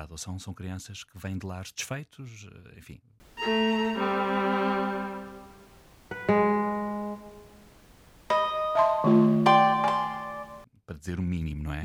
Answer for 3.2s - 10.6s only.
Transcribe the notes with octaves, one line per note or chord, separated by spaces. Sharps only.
A3 A#5
G3 C4
B4
G#3
D#5 B5
E5 A5 C6
D#3 A3 F4
D5 G5 C6
D5 G#5 C6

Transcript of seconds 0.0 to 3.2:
adoção são crianças que vêm de lares desfeitos, eh, enfim,